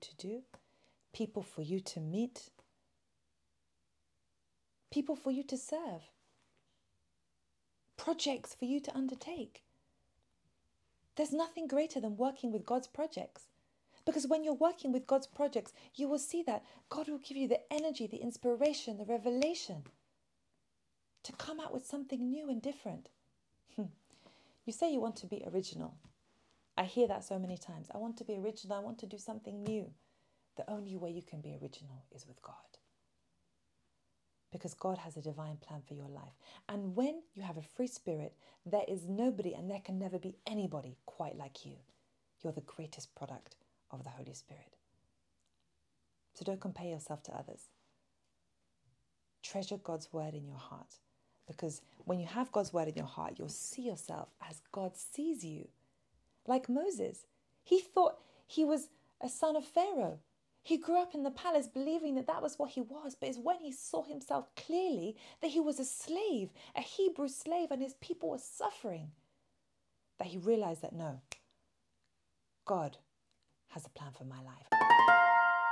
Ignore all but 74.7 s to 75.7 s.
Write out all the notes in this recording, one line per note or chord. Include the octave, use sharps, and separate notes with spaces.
A5
C#6
A#5
C6
F5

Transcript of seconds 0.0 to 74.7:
to do, people for you to meet, people for you to serve, projects for you to undertake. There's nothing greater than working with God's projects. Because when you're working with God's projects, you will see that God will give you the energy, the inspiration, the revelation to come out with something new and different. Hmm. you say you want to be original. I hear that so many times. I want to be original. I want to do something new. The only way you can be original is with God because God has a divine plan for your life. And when you have a free spirit, there is nobody and there can never be anybody quite like you. You're the greatest product of the Holy Spirit. So don't compare yourself to others. Treasure God's word in your heart because when you have God's word in your heart, you'll see yourself as God sees you. Like Moses, he thought he was a son of Pharaoh. He grew up in the palace believing that that was what he was, but it's when he saw himself clearly that he was a slave, a Hebrew slave, and his people were suffering, that he realized that no, God has a plan for my life.